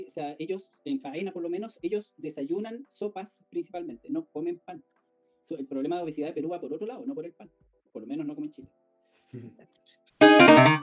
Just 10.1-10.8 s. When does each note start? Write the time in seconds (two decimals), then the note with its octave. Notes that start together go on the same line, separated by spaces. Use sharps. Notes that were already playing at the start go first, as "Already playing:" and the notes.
10.21 D#4 G#4
10.39 C4 F4
10.48 A#3 D#4
10.57 C3
10.65 D#3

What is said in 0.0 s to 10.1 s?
ellos, en faena por lo menos, ellos desayunan sopas principalmente, no comen pan. el problema de obesidad de Perú va por otro lado, no por el pan. Por lo menos no comen Chile. Exacto.